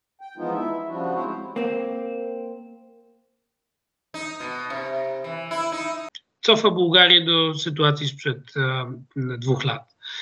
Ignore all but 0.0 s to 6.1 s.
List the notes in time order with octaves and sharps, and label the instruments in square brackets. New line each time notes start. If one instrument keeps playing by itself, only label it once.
[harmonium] G5
E3 F3 G#3 B3 D#4 F4
E4 E5
C#3 F3 G3 D4 F#4
G#3 C4 E4 C5 C#5
[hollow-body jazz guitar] A#3 C4
[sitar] D#4
B2
C3
E3
E4
D#4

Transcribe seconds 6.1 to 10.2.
cofa Bułgarię do sytuacji sprzed dwóch lat.